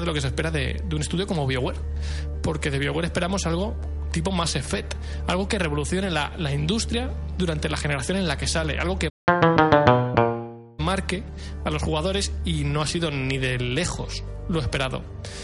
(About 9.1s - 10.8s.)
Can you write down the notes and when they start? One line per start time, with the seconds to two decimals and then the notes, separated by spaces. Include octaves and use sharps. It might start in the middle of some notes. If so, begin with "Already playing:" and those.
9.28 F3
9.42 E3
9.58 D#3
9.72 D3
9.87 B2
10.17 A#2